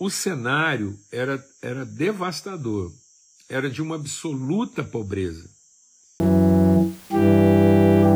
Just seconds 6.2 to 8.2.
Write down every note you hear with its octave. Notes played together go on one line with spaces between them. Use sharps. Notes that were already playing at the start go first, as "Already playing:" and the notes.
Already playing: F#2 E3
G2 E3 G4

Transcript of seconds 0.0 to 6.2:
O cenário era, era devastador, era de uma absoluta pobreza.